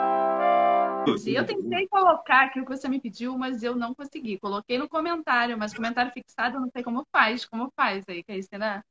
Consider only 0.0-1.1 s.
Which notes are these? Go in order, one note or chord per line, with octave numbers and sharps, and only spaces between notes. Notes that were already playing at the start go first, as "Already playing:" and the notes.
Already playing: G3 C4 E4 G4 E5 G5
D5 F5